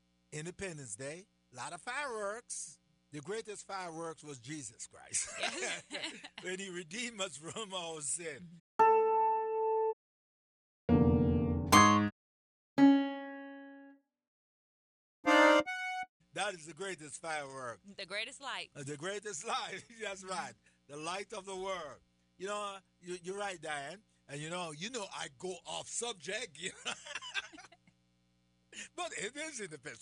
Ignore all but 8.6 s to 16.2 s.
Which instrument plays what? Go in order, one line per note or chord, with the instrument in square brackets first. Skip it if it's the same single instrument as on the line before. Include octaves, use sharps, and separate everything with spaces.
[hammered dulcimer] A4
[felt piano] F1 E2 D3 [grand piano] A#3
[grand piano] G#2 [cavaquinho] C#5 C6 [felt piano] D6 D#6 G#6
[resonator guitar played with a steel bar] C#4
[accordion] D4 D#4 C5 D5 F5
F#5